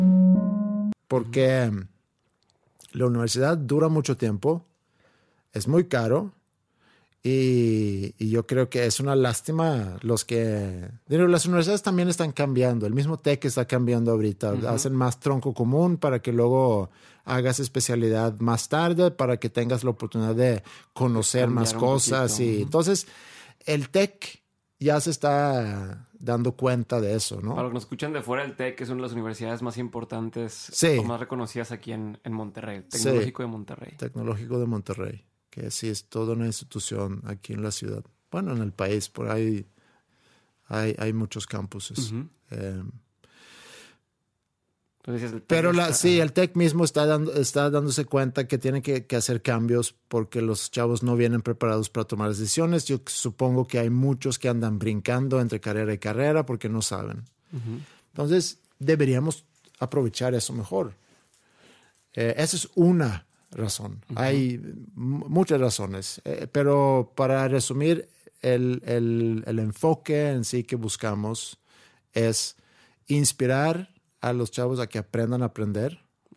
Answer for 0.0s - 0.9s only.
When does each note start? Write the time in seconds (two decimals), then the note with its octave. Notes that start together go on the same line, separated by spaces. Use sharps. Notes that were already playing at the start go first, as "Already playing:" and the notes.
Already playing: F#3
0.35 G#3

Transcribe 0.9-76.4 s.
Porque la universidad dura mucho tiempo, es muy caro, y, yo creo que es una lástima los que... las universidades también están cambiando. El mismo TEC está cambiando ahorita. Hacen más tronco común para que luego hagas especialidad más tarde, para que tengas la oportunidad de conocer más cosas. y entonces el TEC ya se está dando cuenta de eso, ¿no? Para los que nos escuchan de fuera, el TEC es una de las universidades más importantes o más reconocidas aquí en, Monterrey, Tecnológico de Monterrey. Tecnológico de Monterrey que sí es toda una institución aquí en la ciudad. Bueno, en el país, por ahí hay, hay muchos campuses. Eh, pero la, sí, el TEC mismo está, dando, está dándose cuenta que tiene que, hacer cambios porque los chavos no vienen preparados para tomar decisiones. Yo supongo que hay muchos que andan brincando entre carrera y carrera porque no saben. Entonces, deberíamos aprovechar eso mejor. Eh, esa es una razón. Hay muchas razones, eh, pero para resumir, el, el, enfoque en sí que buscamos es inspirar a los chavos a que aprendan a aprender.